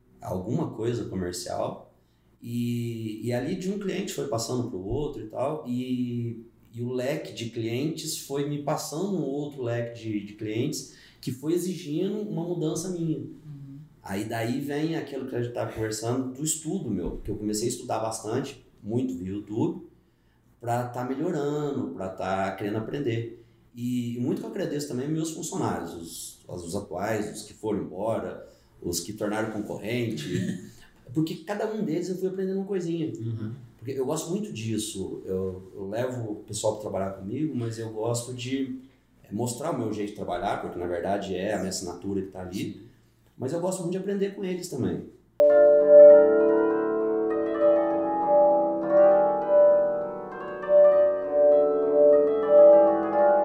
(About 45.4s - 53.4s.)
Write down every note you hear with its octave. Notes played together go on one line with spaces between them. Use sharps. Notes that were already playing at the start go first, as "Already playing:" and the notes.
Already playing: D3
G2 F4
D3 G3
A4
A2 A#4
F#3 B4
A#4
B4
A2 C5
F#3
F#2 D#5
E5
D5
C#3 E3 G3 D#5
A4
F#2 G#4
C#3 E3 G3
C3
D#3 G3 F4
F#4
G4
G#4
C3 A4
D#3 G3 B4
B2
F#3
B2 C5
C#5
C5
F#3 D5
D5
F#2 D#5
D3 F#3
F#2 E5
D3 F#3
G#2 D#5
E5
E3 G3 D5
G#4
G#2 G4
F#4
E3 G3 G#4
F4
F#4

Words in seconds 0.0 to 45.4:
alguma coisa comercial, e, e ali de um cliente foi passando para o outro e tal, e, e o leque de clientes foi me passando um outro leque de, de clientes que foi exigindo uma mudança minha. Aí daí vem aquilo que a gente estava conversando do estudo meu, que eu comecei a estudar bastante, muito via YouTube, para estar melhorando, para estar querendo aprender. E muito que eu agradeço também meus funcionários, os, os atuais, os que foram embora, os que tornaram concorrente, porque cada um deles eu fui aprendendo uma coisinha. Uhum. Porque eu gosto muito disso. Eu, eu levo o pessoal para trabalhar comigo, mas eu gosto de é, mostrar o meu jeito de trabalhar, porque na verdade é a minha assinatura que está ali. Mas eu gosto muito de aprender com eles também.